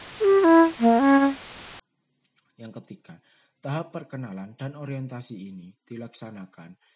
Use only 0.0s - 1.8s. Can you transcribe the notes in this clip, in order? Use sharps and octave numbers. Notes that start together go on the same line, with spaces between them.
A4
G4
G4
E4
A#3
C#4
C#4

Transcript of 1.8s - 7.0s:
Yang ketiga, tahap perkenalan dan orientasi ini dilaksanakan